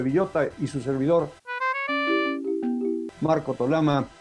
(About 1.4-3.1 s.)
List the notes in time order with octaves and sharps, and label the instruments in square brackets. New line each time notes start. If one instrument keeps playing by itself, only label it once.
[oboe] B4
C5
C#5
[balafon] C#4 [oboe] D5
[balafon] E4 G4
C#4
E4 G4
B3
E4 G4